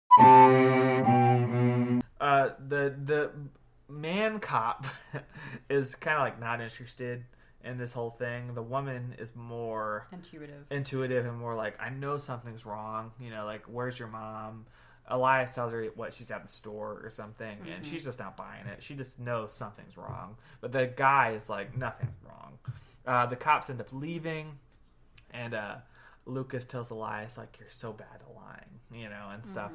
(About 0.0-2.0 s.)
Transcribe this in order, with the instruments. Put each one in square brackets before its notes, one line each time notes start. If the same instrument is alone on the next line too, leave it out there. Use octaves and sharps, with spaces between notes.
[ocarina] B5
[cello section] C3 [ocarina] A5
[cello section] B2 [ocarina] G5
[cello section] B2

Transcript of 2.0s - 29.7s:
uh, the the man cop is kind of like not interested in this whole thing. The woman is more Intuitive. intuitive and more like I know something's wrong. You know, like where's your mom? Elias tells her what she's at the store or something, and she's just not buying it. She just knows something's wrong. But the guy is like nothing's wrong. Uh, the cops end up leaving, and uh, Lucas tells Elias like you're so bad at lying, you know, and stuff.